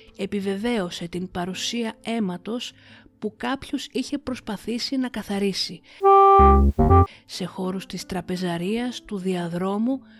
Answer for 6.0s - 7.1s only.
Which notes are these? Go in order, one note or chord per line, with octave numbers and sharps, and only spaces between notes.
G4
C#2
G1 D#2
F2 G4